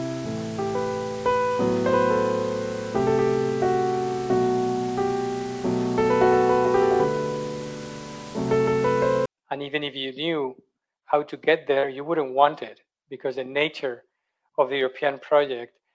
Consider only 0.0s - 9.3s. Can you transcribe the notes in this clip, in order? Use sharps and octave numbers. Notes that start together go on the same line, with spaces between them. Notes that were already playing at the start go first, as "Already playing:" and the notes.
Already playing: C3 E4
A2 E3 A3
G4
B4
B4
A2 F#3 B3
C5
B4
A4
C3 F#3 A3 G4
A4
G4
F#4
B2 F#3 A3 F#4
G4
B2 F#3 A3
A4
B4
F#4
A4
B4
F#4
G4
A4
F#4
D3 A3 B4
C3 F#3 A3
A4
A4
B4
C5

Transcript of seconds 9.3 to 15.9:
And even if you knew how to get there, you wouldn't want it because the nature of the European project